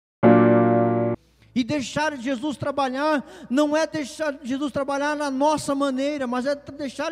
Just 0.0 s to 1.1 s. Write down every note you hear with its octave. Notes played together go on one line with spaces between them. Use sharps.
A#2 F#3 A#3 D4